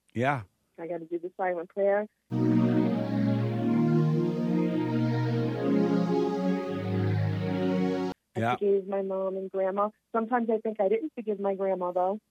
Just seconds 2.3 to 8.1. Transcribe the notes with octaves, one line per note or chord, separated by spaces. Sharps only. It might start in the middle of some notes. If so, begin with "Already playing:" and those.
Already playing: B2 F#3 A#3 D#4
A#2 G#3 C#4
D#3 A#3 F4
F3 A#3 D#4
B2 A#3 D#4 A#4
F3 G#3 C#4 F4 G#4
F#3 C#4 G#4
G#2 D#3 F#3
F#3 C#4 F#4 A#4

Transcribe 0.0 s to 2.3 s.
Yeah. I got to do the silent prayer.